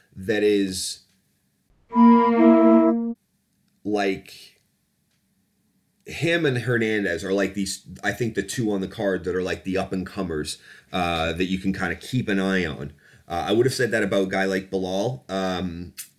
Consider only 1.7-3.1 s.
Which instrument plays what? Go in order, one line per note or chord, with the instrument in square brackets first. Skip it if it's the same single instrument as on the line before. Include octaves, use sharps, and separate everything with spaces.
[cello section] A#3 [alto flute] B5
[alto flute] E4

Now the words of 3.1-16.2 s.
like him and Hernandez are like these. I think the two on the card that are like the up and comers uh, that you can kind of keep an eye on. Uh, I would have said that about a guy like Belal um,